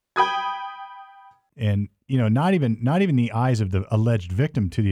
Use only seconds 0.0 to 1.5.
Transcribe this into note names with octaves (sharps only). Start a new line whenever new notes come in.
G5 B5 D#6 G#6